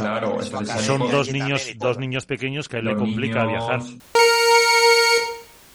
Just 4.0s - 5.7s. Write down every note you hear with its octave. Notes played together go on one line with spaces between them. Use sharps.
A#4 C#7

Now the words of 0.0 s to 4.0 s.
Claro, son dos niños, dos niños pequeños que le complica viajar.